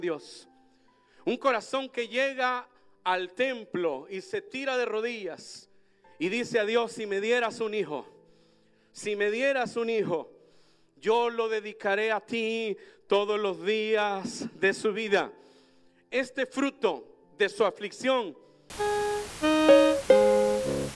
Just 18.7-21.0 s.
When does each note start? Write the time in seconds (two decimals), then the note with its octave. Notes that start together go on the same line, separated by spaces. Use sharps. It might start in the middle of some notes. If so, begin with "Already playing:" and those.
18.79 G#4
19.42 D#4
19.69 C#5
20.10 G#3 C5
20.65 C#2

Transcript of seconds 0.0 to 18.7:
Dios. Un corazón que llega al templo y se tira de rodillas y dice a Dios, si me dieras un hijo, si me dieras un hijo, yo lo dedicaré a ti todos los días de su vida. Este fruto de su aflicción